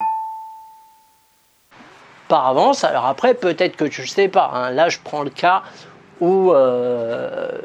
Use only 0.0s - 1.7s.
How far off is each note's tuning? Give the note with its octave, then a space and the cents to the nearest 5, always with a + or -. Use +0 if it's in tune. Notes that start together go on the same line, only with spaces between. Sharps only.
A5 +5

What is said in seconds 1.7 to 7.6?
par avance. Alors après, peut-être que tu ne sais pas. Hein. Là, je prends le cas où euh,